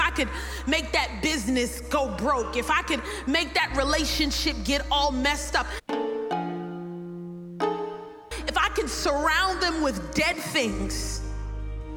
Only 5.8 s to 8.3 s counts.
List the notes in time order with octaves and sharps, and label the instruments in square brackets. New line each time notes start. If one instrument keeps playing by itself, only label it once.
[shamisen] A#3 C#4 [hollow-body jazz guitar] D4 A4
[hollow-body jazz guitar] F3 [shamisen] F#5 G#5
[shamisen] D#4 G#4 A4